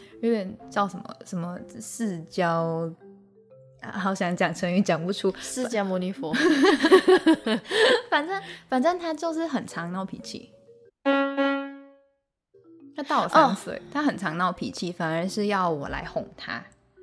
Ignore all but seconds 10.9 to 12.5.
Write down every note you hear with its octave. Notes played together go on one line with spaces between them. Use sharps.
C#4
C#4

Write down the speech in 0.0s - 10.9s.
有点叫什么什么世交，好想讲成语讲不出，释迦牟尼佛。反正反正他就是很常闹脾气，